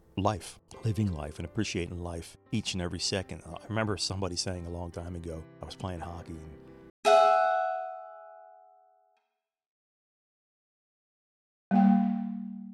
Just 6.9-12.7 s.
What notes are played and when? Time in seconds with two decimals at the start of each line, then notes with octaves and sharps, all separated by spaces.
7.05 G#4 E5 F#5
11.71 G3 A#3 G5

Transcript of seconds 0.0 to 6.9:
life, living life, and appreciating life each and every second. I remember somebody saying a long time ago, I was playing hockey, and